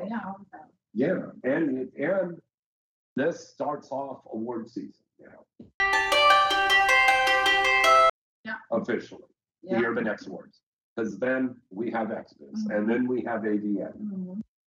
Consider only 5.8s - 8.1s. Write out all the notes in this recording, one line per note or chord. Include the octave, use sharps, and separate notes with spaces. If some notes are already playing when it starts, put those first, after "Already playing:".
Already playing: G4
A5
D5
G5
G4
G4
C5
G5
G4
G4
C5
E5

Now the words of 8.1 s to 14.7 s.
Yeah. Officially, Yeah. the Urban X Awards, because then we have Xmas, Mhm. and then we have AVN, Mhm.